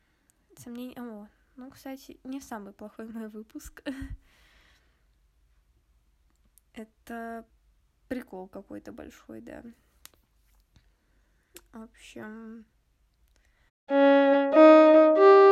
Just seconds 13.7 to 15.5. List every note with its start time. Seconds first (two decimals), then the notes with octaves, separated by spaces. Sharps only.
13.91 C#4
14.54 D#4
15.18 G4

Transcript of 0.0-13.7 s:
сомнение... О, ну, кстати, не самый плохой мой выпуск. Это прикол какой-то большой, да. В общем,